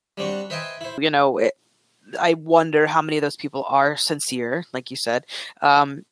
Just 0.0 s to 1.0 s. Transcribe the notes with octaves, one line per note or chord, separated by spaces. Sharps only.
G3 C4 D4 F#4
B4 C5 D#5 E5 G5 G#5
E4 C5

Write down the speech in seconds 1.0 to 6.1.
you know, it, I wonder how many of those people are sincere, like you said, um,